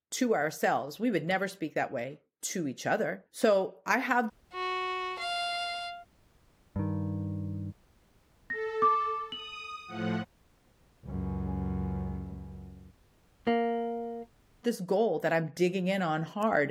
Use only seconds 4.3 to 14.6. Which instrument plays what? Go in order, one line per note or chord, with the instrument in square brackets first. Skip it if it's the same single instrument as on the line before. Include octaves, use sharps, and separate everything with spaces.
[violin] F#4
F5
[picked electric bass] G2 D#3
[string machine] A4 [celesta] A#6
[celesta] D6
[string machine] D#6 [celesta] F#7
[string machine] A2 F3 F#5
[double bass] C#2 F#2
[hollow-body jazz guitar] A#3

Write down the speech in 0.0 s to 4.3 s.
to ourselves. We would never speak that way to each other. So I have